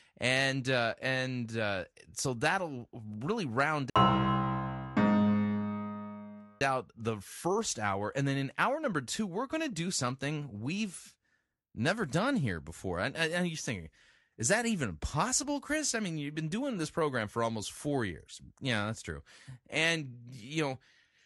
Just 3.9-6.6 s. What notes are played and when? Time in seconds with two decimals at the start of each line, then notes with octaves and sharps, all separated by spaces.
3.96 C2 C6 E6
4.97 G#2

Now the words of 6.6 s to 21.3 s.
out the first hour, and then in hour number two, we're going to do something we've never done here before. And, and you're thinking, is that even possible, Chris? I mean, you've been doing this program for almost four years. Yeah, that's true. And you know,